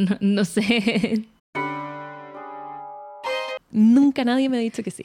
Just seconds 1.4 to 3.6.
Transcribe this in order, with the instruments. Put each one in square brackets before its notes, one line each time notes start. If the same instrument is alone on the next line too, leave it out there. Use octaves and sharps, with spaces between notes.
[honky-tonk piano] D3 C#4 G4 [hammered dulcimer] G3 F#5 [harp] B5 C#7
[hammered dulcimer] G3 G#4
[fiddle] C5 D#5 [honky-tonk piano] A#5 C6